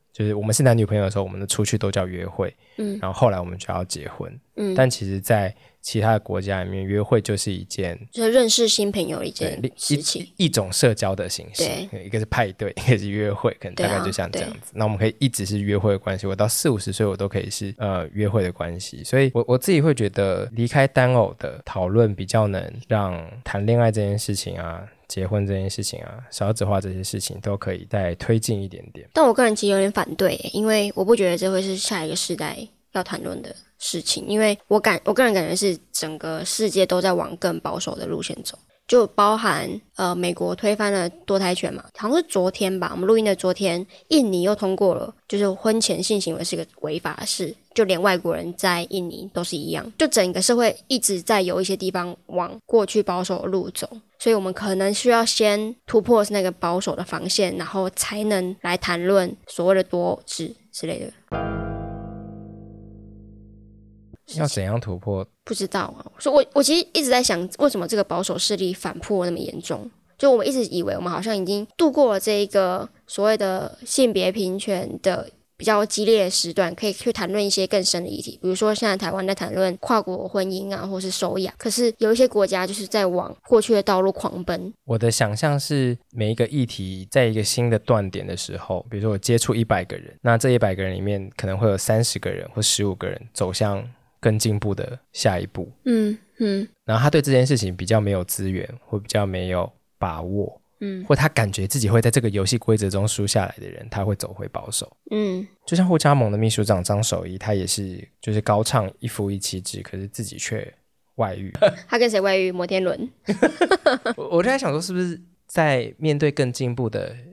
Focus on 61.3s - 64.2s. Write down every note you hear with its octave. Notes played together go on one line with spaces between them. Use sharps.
G#1 E3 D#5 F5 G5